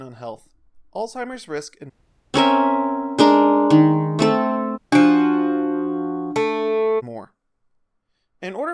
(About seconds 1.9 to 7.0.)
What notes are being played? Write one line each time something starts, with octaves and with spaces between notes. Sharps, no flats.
C4 C#4 A#4 E5
G#3 D4 A#4
D#3
A3 C4 A4
F3 D4 F#4
A3